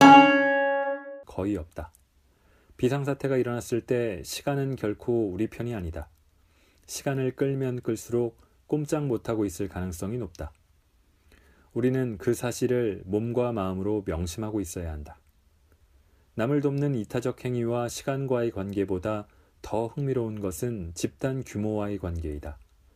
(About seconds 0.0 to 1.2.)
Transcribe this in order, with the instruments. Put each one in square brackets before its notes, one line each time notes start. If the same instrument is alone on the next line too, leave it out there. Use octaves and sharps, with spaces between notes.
[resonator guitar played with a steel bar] C#4